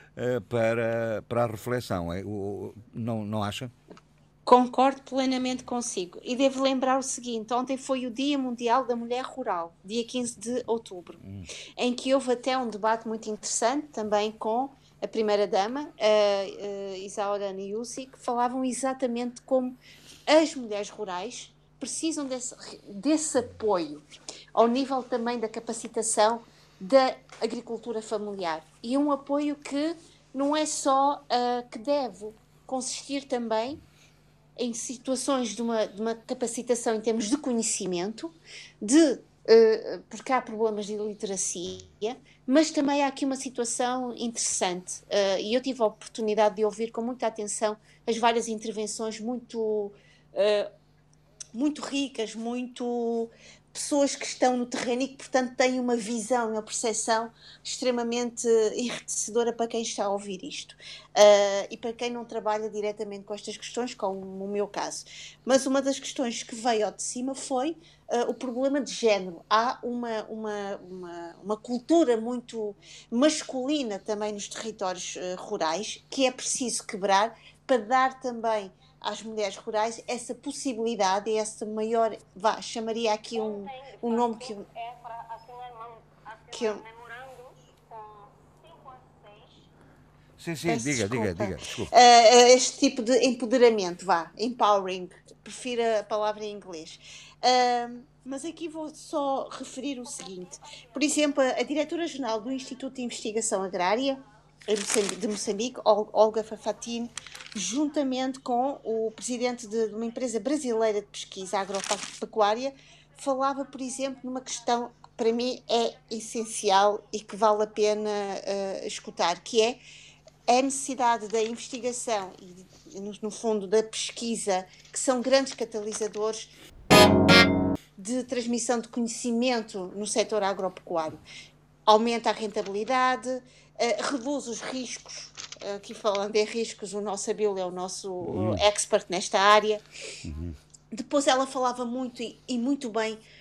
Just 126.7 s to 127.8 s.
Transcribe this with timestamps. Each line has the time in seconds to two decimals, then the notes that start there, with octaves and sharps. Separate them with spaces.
126.90 G#1 F#2 C#3 G#3 B3
127.29 F#3 A#3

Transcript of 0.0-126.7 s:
eh, para, para a reflexão, é? não, não acha? Concordo plenamente consigo. E devo lembrar o seguinte: ontem foi o Dia Mundial da Mulher Rural, dia 15 de outubro, hum. em que houve até um debate muito interessante também com a primeira-dama, a, Isaura Niusi, que falavam exatamente como as mulheres rurais precisam desse, desse apoio, ao nível também da capacitação da agricultura familiar. E um apoio que não é só uh, que deve consistir também em situações de uma, de uma capacitação em termos de conhecimento, de porque há problemas de iliteracia, mas também há aqui uma situação interessante. Uh, e eu tive a oportunidade de ouvir com muita atenção as várias intervenções muito, uh, muito ricas, muito pessoas que estão no terreno e que, portanto, têm uma visão, uma percepção extremamente enriquecedora para quem está a ouvir isto. Uh, e para quem não trabalha diretamente com estas questões, como o meu caso. Mas uma das questões que veio ao de cima foi uh, o problema de género. Há uma, uma, uma, uma, cultura muito masculina também nos territórios uh, rurais que é preciso quebrar para dar também às mulheres rurais essa possibilidade e essa maior, vá, chamaria aqui um, um nome que... que eu, Sim, sim, Peço diga, desculpa. diga, diga. Uh, este tipo de empoderamento, vá, empowering, prefiro a palavra em inglês. Uh, mas aqui vou só referir o seguinte: por exemplo, a, a diretora-geral do Instituto de Investigação Agrária de Moçambique, Olga Fafatine, juntamente com o presidente de uma empresa brasileira de pesquisa agropecuária, falava, por exemplo, numa questão que para mim é essencial e que vale a pena uh, escutar, que é a necessidade da investigação e, no, no fundo, da pesquisa, que são grandes catalisadores